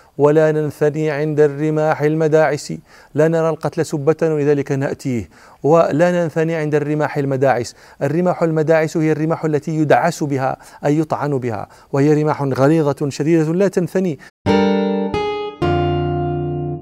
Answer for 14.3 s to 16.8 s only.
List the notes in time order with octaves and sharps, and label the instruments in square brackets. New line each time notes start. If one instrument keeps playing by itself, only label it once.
[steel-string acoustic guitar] G3 D4 A4 A#4
G#4
F2 D3 F4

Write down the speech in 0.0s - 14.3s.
ولا ننثني عند الرماح المداعس. لا نرى القتل سبة ولذلك نأتيه ولا ننثني عند الرماح المداعس. الرماح المداعس هي الرماح التي يدعس بها أي يطعن بها. وهي رماح غليظة شديدة لا تنثني.